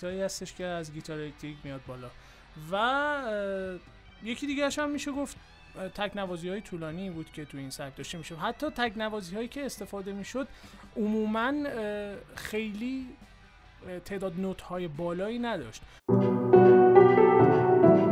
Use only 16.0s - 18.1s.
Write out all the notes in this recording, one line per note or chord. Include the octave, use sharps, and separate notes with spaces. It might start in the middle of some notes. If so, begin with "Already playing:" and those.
B2 G3
B2 G3 F#4
B2 F#3 G4
A4
C3 D#3 F#3 F#4
A2 E3 G3 E4